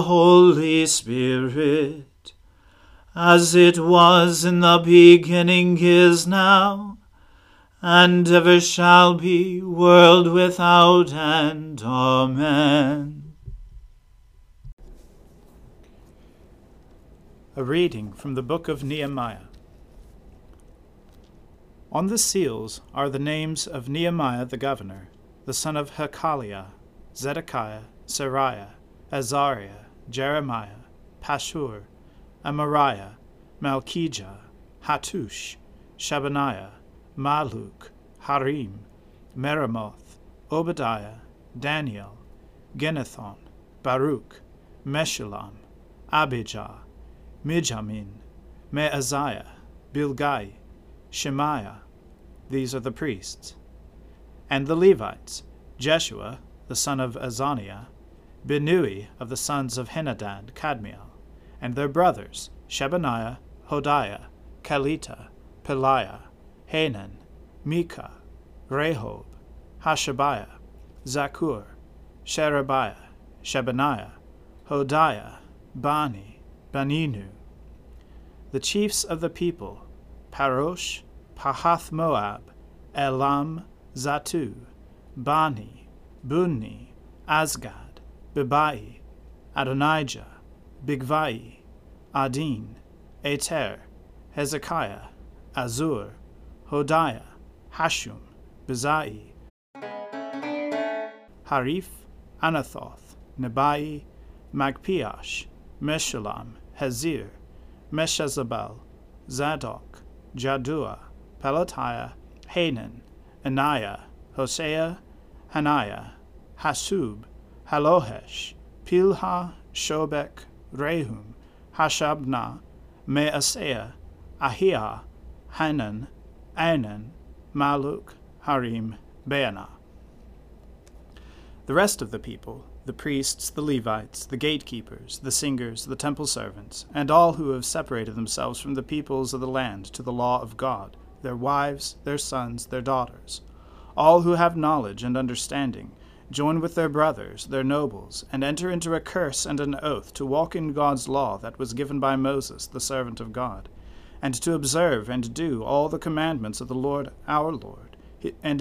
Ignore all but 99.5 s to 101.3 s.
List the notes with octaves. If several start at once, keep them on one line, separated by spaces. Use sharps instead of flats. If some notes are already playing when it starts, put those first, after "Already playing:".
C#4
G#3 B3
A3 C#4
C#4
B3 D4
A3 C#4